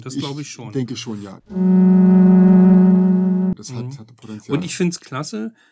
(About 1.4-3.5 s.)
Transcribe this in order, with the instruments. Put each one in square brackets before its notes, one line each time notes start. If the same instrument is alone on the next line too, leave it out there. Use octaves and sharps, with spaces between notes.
[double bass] F#3 G#3